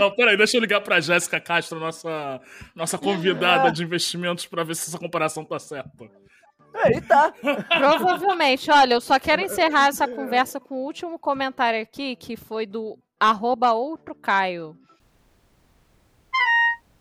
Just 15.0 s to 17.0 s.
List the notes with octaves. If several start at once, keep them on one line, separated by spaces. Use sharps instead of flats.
C6
B5
A#5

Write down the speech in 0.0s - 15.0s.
Não, peraí, deixa eu ligar pra Jéssica Castro, nossa, nossa convidada de investimentos, pra ver se essa comparação tá certa. Aí tá. Provavelmente, olha, eu só quero encerrar essa conversa com o último comentário aqui, que foi do arroba outro Caio,